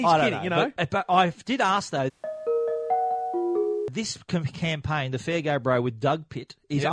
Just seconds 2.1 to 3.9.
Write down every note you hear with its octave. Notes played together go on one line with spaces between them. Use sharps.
D#5
A#4
D#5
F#5
F#5
F4
G#4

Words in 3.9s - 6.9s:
This campaign, the Fair Go Bro with Doug Pitt, is Yep.